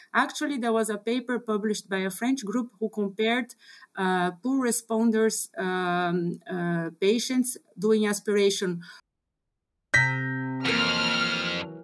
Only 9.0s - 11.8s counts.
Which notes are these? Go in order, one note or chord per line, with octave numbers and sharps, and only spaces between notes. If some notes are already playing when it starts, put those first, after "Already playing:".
C3 G6 A#6 B6
F2 E3 F#3 A#3 F6